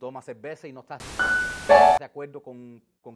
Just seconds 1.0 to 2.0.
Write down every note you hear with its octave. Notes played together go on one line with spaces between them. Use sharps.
F#6
C#5 D5 E5 F#5 G#5 A5